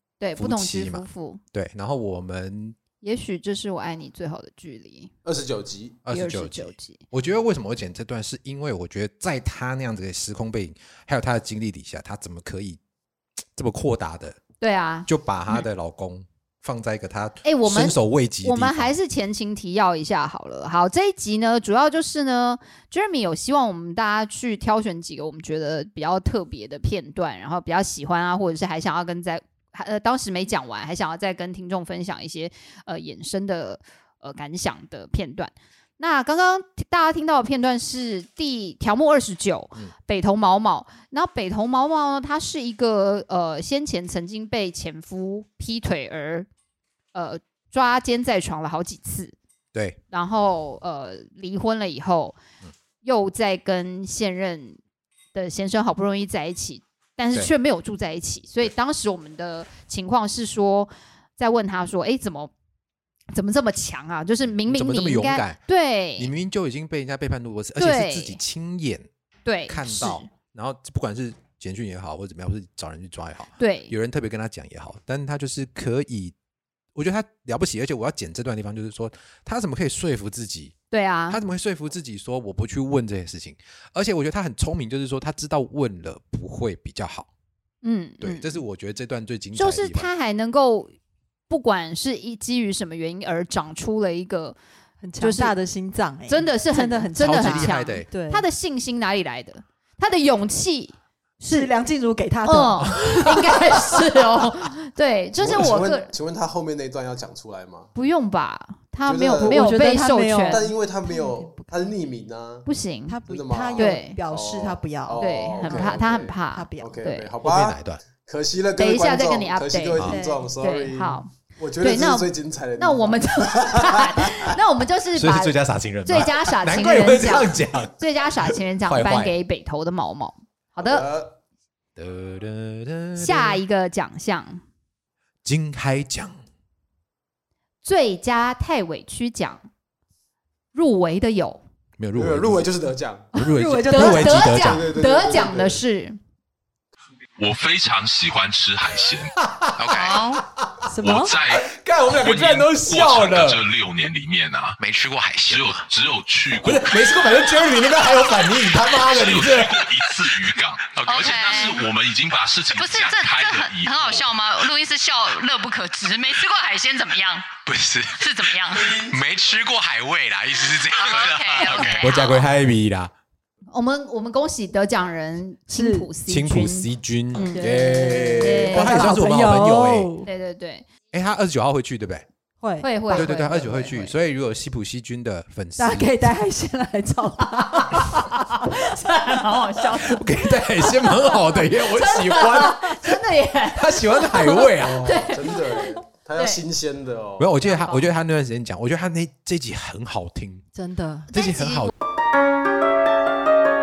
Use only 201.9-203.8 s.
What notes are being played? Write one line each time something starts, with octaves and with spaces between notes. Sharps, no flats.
D6
A#5
C#4
G4
E5
A5
F5
D#5
C#5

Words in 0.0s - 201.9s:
对，夫不同妻嘛居夫妇，对。然后我们也许这是我爱你最好的距离。二十九集，二十九集。集，我觉得为什么我剪这段，是因为我觉得在他那样子的时空背景，还有他的经历底下，他怎么可以这么豁达的对啊，就把她的老公放在一个他哎我们伸手未及的我们还是前情提要一下好了。好，这一集呢，主要就是呢，Jeremy 有希望我们大家去挑选几个我们觉得比较特别的片段，然后比较喜欢啊，或者是还想要跟在还 呃当时没讲完，还想要再跟听众分享一些呃衍生的呃感想的片段。那刚刚大家听到的片段是第条目二十九，北投毛毛。然后北投毛毛呢，他是一个呃先前曾经被前夫劈腿而呃抓奸在床了好几次，对然后呃离婚了以后，又在跟现任的先生好不容易在一起，但是却没有住在一起。所以当时我们的情况是说，在问他说：“哎，怎么怎么这么强啊？就是明明怎么这么勇敢对你明明就已经被人家背叛多次，而且是自己亲眼对看到，然后不管是简讯也好，或者怎么样，或是找人去抓也好，对有人特别跟他讲也好，但是他就是可以，我觉得他了不起，而且我要剪这段地方，就是说他怎么可以说服自己，对啊他，怎么会说服自己说我不去问这些事情？而且我觉得他很聪明，就是说他知道问了不会比较好，嗯，对，嗯这是我觉得这段最精彩就是。他还能够，不管是一基于什么原因而长出了一个很强大的心脏，哎，真的是很真的很真的很强对，他的信心哪里来的？他的勇气是梁静茹给他的，嗯，应该是哦。对，就是我个请问他后面那一段要讲出来吗？不用吧，他没有没有被授他没有权，但因为他没有，他是匿名啊。不行，他不他有表示他不要，哦对，很怕，他很怕，他不要。OK，对好后面哪一，段？可惜了，等一下再跟你可惜各位 update 听众对，，sorry。好，我觉得对那这是最精彩的。那我们就那我们就是把最佳傻情人吗，最佳傻难情怪你会这人奖样讲。最佳傻情人奖颁给北投的毛毛。好的，的，下一个奖项。金海奖最佳太委屈奖入围的有。没有入围，入入围就是得奖。入围入围就得入围即得得奖。奖，对对对对对得奖的是我非常喜欢吃海鲜。OK，哦，什么我？在 看我们两个居然都笑了，这六年里面啊，没吃过海鲜只有只有去不过是没吃过，反正 Jerry 你那边还有反应，他妈的，只有去你这过一次渔港，而且那是我们已经把事情不是，讲这开了这很很好笑吗？录音师笑乐不可支，没吃过海鲜怎么样？不是是怎么样没吃过海味啦，意思是这样的。？OK 我加归 Happy 啦，我们我们恭喜得奖人青浦 C 青浦君。C 君，嗯耶！他也算是我们好朋友。哎。对对对，哎，他二十九号会去对不对？会。会会，对对对，二十九会去，所以如果西浦西君的粉丝，大家可以带海鲜来找他，这还蛮好笑。的。给带海鲜蛮好的耶，我喜欢， 真的耶，他喜欢海味啊。哦真的耶，他要新鲜的哦。没有，我记得他，我觉得他那段时间讲，我觉得他那这集很好听，真的，这集集很好听。